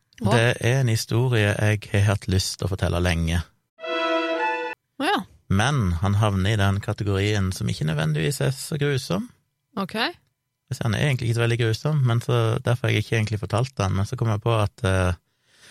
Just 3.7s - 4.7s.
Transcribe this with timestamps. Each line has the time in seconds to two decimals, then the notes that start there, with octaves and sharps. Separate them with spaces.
3.84 E4 F4 B4 E5
4.36 B4 A5